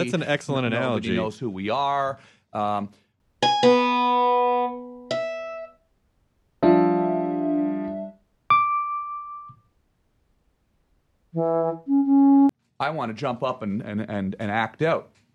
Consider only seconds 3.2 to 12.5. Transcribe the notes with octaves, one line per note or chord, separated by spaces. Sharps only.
G#5
B3
E5
F3 G3 D4 E5
D6
E3
C#4
C#4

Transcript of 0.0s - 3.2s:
That's an excellent Nobody analogy. Nobody knows who we are. Um,